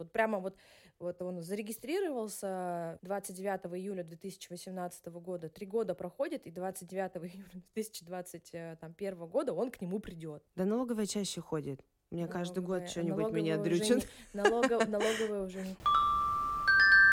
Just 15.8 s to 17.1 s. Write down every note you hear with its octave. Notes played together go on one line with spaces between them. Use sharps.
D6
E6
G6
A6
G6